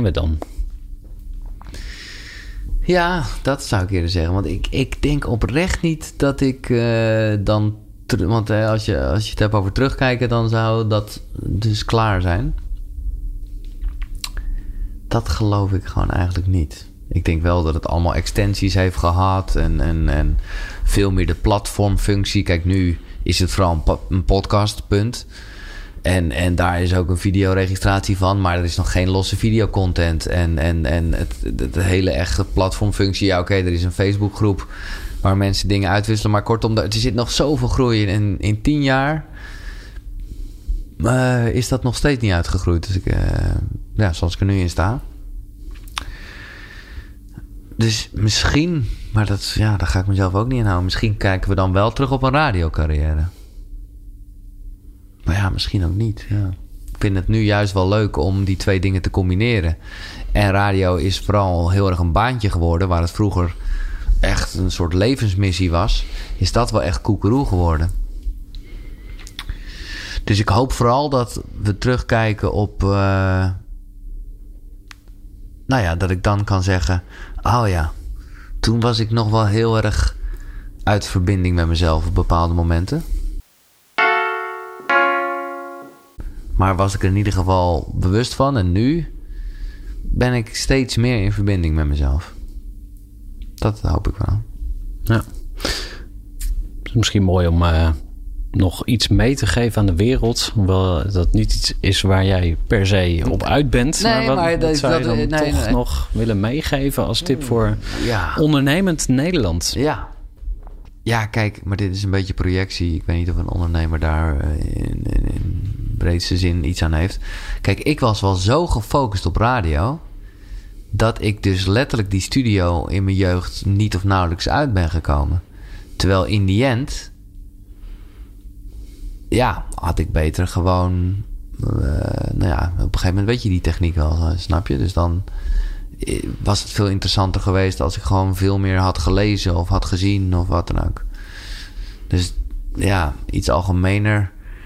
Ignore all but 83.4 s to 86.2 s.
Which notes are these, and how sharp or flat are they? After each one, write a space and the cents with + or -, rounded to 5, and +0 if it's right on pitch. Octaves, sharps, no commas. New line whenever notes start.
F#4 +0 A4 +0 F5 +0
C#4 +0 F4 +5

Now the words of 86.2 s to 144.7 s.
Maar was ik er in ieder geval bewust van. En nu ben ik steeds meer in verbinding met mezelf. Dat hoop ik wel. Ja. Het is misschien mooi om eh, nog iets mee te geven aan de wereld. Hoewel dat niet iets is waar jij per se op uit bent. Nee, maar wat, maar dat- zou je dat- dan nee, toch nee. nog willen meegeven als tip voor Ja. ondernemend Nederland? Ja. Ja, kijk, maar dit is een beetje projectie. Ik weet niet of een ondernemer daar eh, in, in, in breedste zin iets aan heeft. Kijk, ik was wel zo gefocust op radio. dat ik dus letterlijk die studio in mijn jeugd niet of nauwelijks uit ben gekomen. Terwijl in die end. Ja, had ik beter gewoon. eh, nou ja, op een gegeven moment weet je die techniek wel, eh, snap je? Dus dan was het veel interessanter geweest als ik gewoon veel meer had gelezen of had gezien of wat dan ook. Dus ja, iets algemener